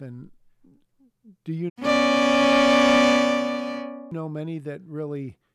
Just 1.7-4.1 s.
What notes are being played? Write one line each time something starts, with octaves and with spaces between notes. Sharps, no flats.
B3 C#4 D5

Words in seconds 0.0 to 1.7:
and do you